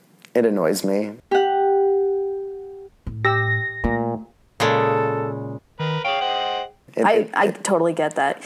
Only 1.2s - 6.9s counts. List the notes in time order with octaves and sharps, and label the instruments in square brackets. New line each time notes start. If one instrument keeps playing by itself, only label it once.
[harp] G4 F#5
[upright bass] A2
[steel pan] G4 E6 [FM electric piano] A#6
[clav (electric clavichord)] A#2 [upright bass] A3
[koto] A#2 C#3 G#3 [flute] A4
[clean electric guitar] D#3 [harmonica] A#4 B4
[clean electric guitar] G#4 G5 [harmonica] C#5 F5
[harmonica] C5 D#5 F#5